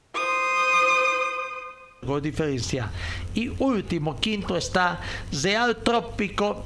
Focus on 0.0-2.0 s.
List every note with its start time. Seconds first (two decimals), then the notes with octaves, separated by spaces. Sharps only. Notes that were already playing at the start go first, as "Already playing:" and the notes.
0.15 C5 D#6